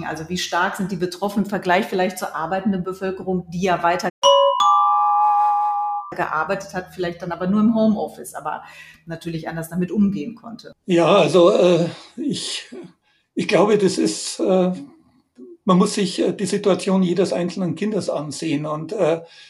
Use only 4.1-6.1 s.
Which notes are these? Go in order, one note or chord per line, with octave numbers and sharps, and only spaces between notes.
C#5 B5 C6
G#5 D6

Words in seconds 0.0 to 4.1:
Also wie stark sind die betroffen im Vergleich vielleicht zur arbeitenden Bevölkerung, die ja weiter